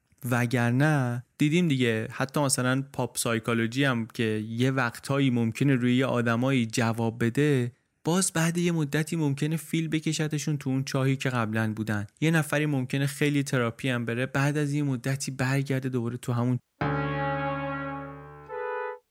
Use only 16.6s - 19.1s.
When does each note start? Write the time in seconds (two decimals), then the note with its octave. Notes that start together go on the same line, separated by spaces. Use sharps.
16.81 D2 C#4
18.50 G#4 A4 B4